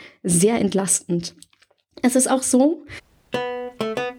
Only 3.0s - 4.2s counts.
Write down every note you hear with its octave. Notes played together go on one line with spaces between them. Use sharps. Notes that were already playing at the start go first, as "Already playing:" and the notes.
B3
A3
B3